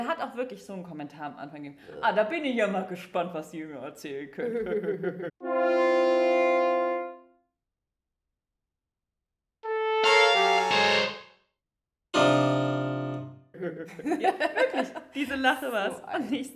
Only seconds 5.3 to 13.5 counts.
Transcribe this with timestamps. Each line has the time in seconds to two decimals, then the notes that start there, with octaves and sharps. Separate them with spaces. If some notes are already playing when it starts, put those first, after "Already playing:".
5.42 C4 E4 F4
9.64 A4
10.04 A#4 C#5 F5
10.35 F#3 G4 A4 G#5
10.71 G#3 C5 C#5
12.14 C3 F3 D4 D#4 F4